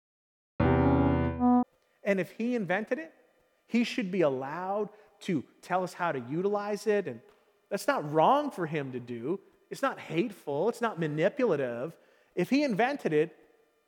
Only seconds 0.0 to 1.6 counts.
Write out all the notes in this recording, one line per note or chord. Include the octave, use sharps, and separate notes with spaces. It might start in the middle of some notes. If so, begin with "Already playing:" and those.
E2 C3
C#4
B3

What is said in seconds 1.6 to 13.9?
And if He invented it, he should be allowed to tell us how to utilize it. And that's not wrong for him to do. It's not hateful, it's not manipulative. If he invented it,